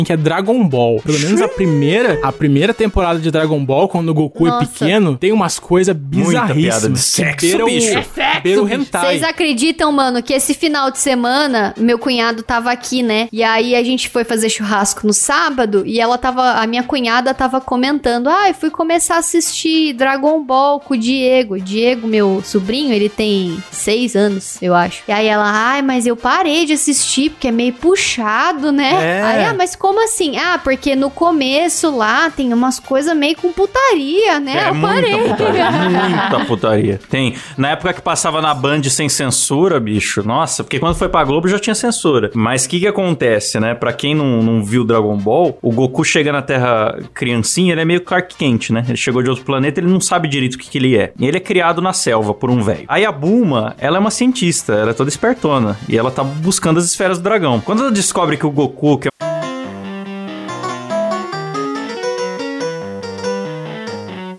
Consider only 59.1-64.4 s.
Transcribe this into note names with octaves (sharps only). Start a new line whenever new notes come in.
D#3 E4
C4 F4
G2
G3
G3
D#4
B2 F4
F#4
B3 F4
G#3 E4
F4 F#4
D#3 G4
C#4 G#4
A3 A4
A#4
F#4
B4
F#3 B4
C#4 A#4
E3 B4
G2
G2 A#4
A#4
G3 B4
D#3
A3
G#2 A#4
F#3